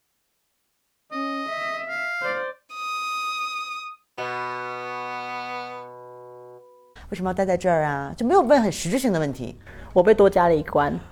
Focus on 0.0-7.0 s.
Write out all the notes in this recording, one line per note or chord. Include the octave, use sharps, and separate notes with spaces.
C#4 D#5
E5
F5
C5 D5
D#6
B2 B3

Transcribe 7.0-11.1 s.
为什么要待在这儿啊？就没有问很实质性的问题。我被多加了一关，